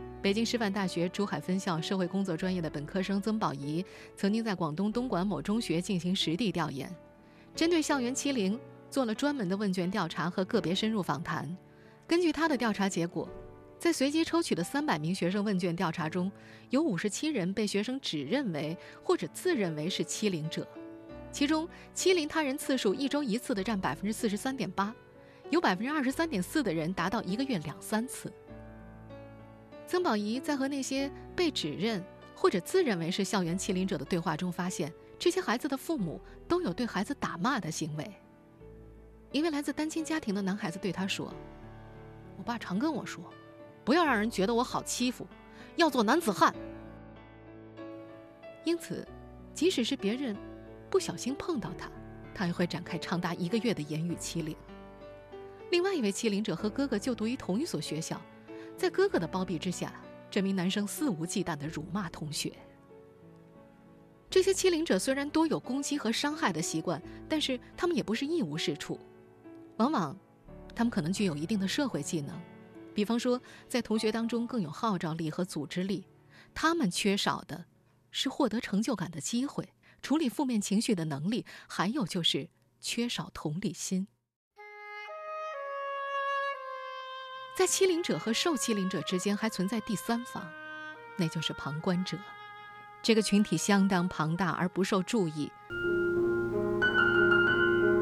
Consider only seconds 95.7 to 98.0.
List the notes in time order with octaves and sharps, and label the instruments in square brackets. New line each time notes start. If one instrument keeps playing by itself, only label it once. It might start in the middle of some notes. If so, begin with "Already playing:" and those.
Already playing: [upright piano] A#2 [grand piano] F6
[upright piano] F3 G#3
A#2
F3 G#3
[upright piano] A#2 [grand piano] F#6
[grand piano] F6
[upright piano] F3 G#3 [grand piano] F6
[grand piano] F6
[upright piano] A#2 [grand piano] F#6
[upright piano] F3 G#3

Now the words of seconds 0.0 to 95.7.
北京师范大学珠海分校社会工作专业的本科生曾宝仪，曾经在广东东莞某中学进行实地调研。针对校园欺凌做了专门的问卷调查和个别深入访谈。根据他的调查结果，在随机抽取的三百名学生问卷调查中，有五十七人被学生指认为或者自认为是欺凌者，其中欺凌他人次数一周一次的占百分之四十三点八，有百分之二十三点四的人达到一个月两三次。曾宝仪在和那些被指认或者自认为是校园欺凌者的对话中发现。这些孩子的父母都有对孩子打骂的行为。一位来自单亲家庭的男孩子对他说：“我爸常跟我说，不要让人觉得我好欺负，要做男子汉。因此，即使是别人不小心碰到他，他也会展开长达一个月的言语欺凌。”另外一位欺凌者和哥哥就读于同一所学校，在哥哥的包庇之下，这名男生肆无忌惮的辱骂同学。这些欺凌者虽然多有攻击和伤害的习惯，但是他们也不是一无是处。往往，他们可能具有一定的社会技能，比方说在同学当中更有号召力和组织力。他们缺少的，是获得成就感的机会、处理负面情绪的能力，还有就是缺少同理心。在欺凌者和受欺凌者之间还存在第三方，那就是旁观者。这个群体相当庞大而不受注意，